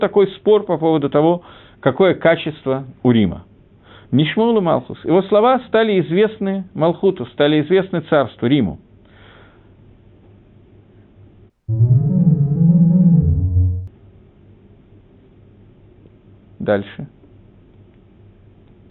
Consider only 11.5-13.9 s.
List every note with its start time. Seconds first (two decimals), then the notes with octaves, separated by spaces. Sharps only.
11.68 A2
11.79 B2
11.89 C#3
12.01 D3
12.09 F#3
12.18 E3
12.25 D3
12.34 C#3
12.46 D3
12.56 E3
12.68 F#3
12.78 E3
12.90 F#3
13.01 E3
13.12 D3
13.22 E2
13.33 F#2
13.55 F#2